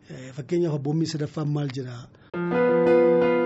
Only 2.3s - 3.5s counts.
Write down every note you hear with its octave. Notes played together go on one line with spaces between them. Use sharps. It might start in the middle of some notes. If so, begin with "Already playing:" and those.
F3
B3 F4 B4
F3
B3 F4 B4
F3
B3 F4 B4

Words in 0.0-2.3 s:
fakkeenyaaf abboonni sadaffaan maal jedhaa